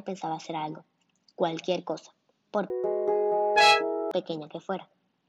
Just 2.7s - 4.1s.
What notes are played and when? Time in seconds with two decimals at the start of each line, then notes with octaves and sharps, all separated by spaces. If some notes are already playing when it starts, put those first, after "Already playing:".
Already playing: F#4 B4
2.84 G#3
3.07 G#4
3.32 G#3
3.55 A#4 E5 G#5
3.80 E4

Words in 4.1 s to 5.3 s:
pequeña que fuera.